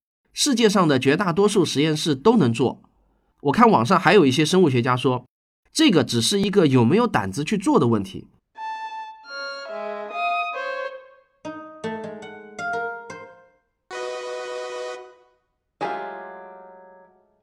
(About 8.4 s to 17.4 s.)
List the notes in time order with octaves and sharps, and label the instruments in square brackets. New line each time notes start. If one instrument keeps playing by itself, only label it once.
[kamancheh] A5
C#5 F6
G#3 E5
F5 D#6
C5 C#5
[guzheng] D#4
A3
G#3
F#5
F5
A#4
C5
[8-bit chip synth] F#4 B4 D#5
[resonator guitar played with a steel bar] F#3 G4 G#5 [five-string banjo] G#3 A3 F4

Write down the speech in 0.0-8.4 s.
世界上的绝大多数实验室都能做。我看网上还有一些生物学家说，这个只是一个有没有胆子去做的问题。